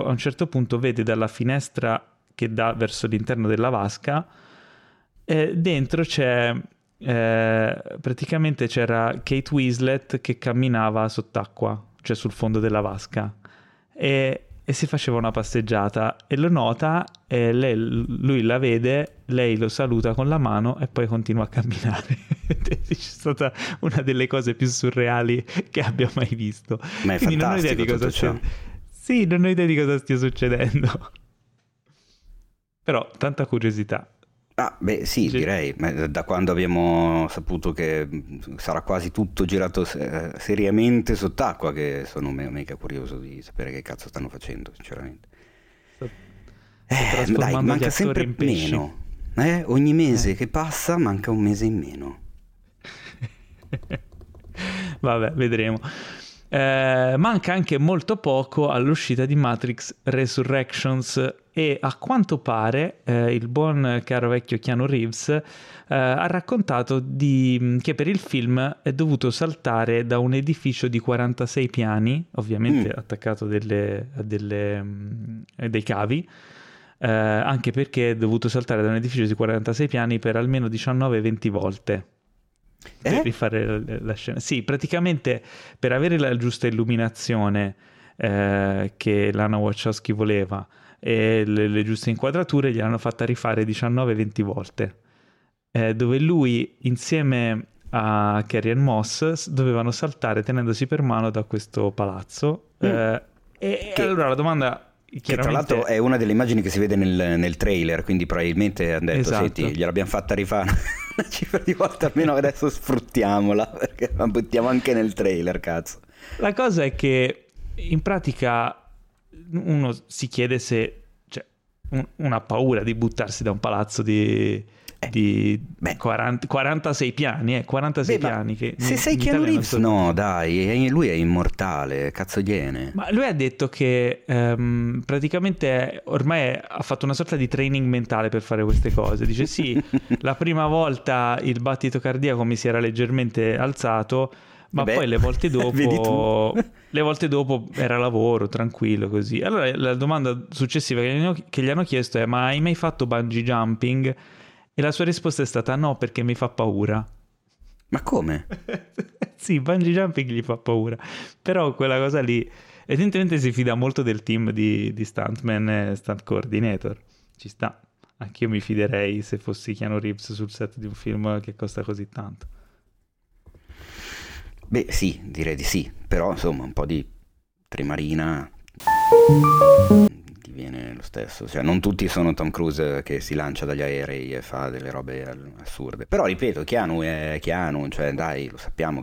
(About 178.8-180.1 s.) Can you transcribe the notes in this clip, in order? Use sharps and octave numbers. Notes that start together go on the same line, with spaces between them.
A5
A#4
D3
D6
C#5
G2
G#3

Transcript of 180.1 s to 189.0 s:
ti viene lo stesso. Cioè, non tutti sono Tom Cruise che si lancia dagli aerei e fa delle robe assurde. Però ripeto, Keanu è Keanu, cioè dai, lo sappiamo